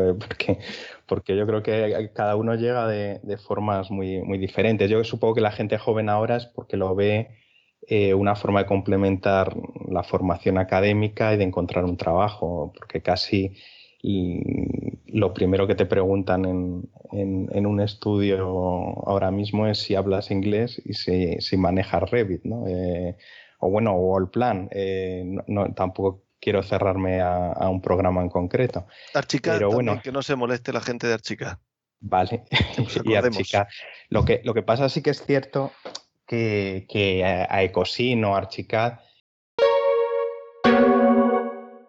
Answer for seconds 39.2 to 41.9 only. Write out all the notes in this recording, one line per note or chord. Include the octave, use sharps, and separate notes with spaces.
A#4 C#5
A#3 B3 G4 C#5 F#5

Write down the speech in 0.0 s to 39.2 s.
Eh, porque, porque yo creo que cada uno llega de, formas muy, muy diferentes. Yo supongo que la gente joven ahora es porque lo ve eh, una forma de complementar la formación académica y de encontrar un trabajo, porque casi lo primero que te preguntan en, en, un estudio ahora mismo es si hablas inglés y si, si manejas Revit, ¿no? Eh, o bueno, o el plan. Eh, no, tampoco quiero cerrarme a, un programa en concreto. Archicad, Pero bueno, que no se moleste la gente de Archicad. Vale, y Archicad. Lo que, lo que pasa sí que es cierto que, que a Ecosin o Archicad